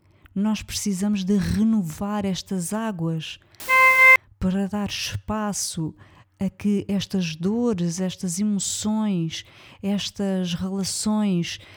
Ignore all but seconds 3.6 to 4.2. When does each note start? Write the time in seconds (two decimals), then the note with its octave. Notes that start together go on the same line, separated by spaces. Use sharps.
3.69 C5
3.97 C5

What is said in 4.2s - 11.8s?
para dar espaço a que estas dores, estas emoções, estas relações